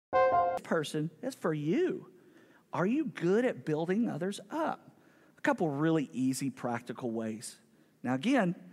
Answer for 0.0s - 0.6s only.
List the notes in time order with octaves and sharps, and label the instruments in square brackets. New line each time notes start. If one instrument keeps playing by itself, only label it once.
[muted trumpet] C5 [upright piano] F#5
[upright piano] F5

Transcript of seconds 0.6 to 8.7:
person, that's for you. Are you good at building others up? Couple really easy, practical ways. Now, again,